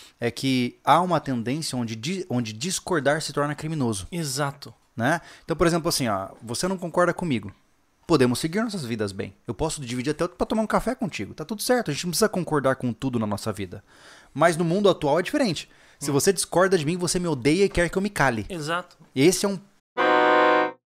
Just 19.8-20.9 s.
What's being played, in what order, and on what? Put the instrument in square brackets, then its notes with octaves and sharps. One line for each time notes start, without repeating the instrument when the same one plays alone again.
[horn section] B2 F3 B3 C4 D#4 F#4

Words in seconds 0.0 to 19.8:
é que há uma tendência onde, onde discordar se torna criminoso, Exato. né? Então, por exemplo, assim, ó, você não concorda comigo. Podemos seguir nossas vidas bem. Eu posso dividir até pra tomar um café contigo. Tá tudo certo. A gente não precisa concordar com tudo na nossa vida. Mas no mundo atual é diferente. Se você discorda de mim, você me odeia e quer que eu me cale. Exato. Esse é um.